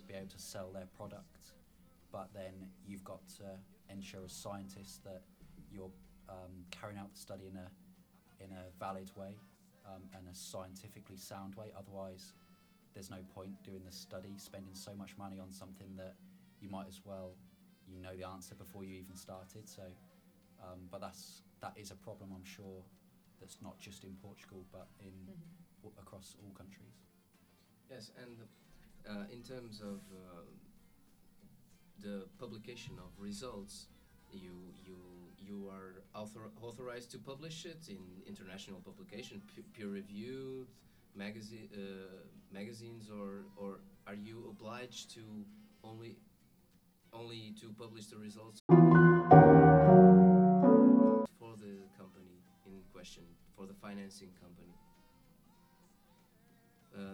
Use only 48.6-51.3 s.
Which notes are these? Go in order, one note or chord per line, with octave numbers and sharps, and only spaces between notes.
E3 F3 B3 F4
C6 F#6
D#2 D#3 C#4 G4 A#4 F#5
F#3 F5
A3 B3 C#4